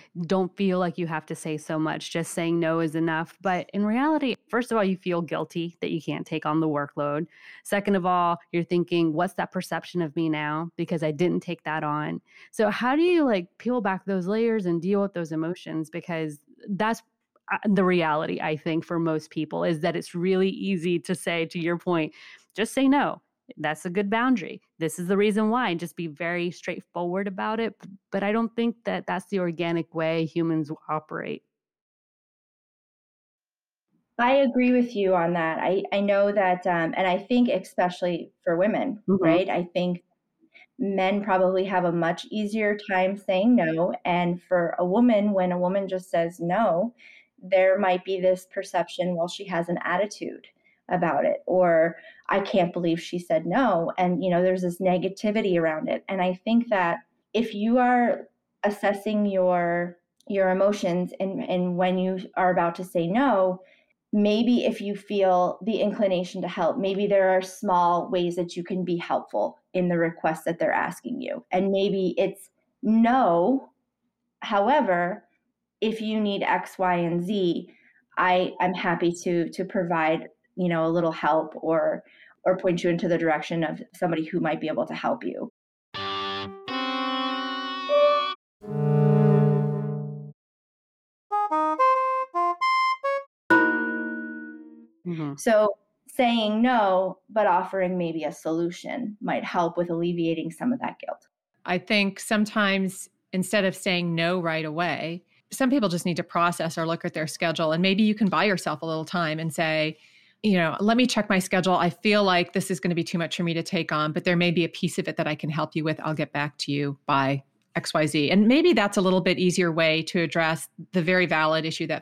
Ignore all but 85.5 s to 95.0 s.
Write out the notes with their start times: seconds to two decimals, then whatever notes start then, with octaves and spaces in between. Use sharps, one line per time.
85.96 G2 G4 D5
86.68 C4 C#4 F#4
87.89 D5 D6
88.66 D3 G#3
91.32 G#4
91.51 D#4
91.79 C5
91.95 C5
92.35 F4
92.61 C6
93.04 C#5
93.50 A#3 D#4 E4 F#4 C5 B5 F#6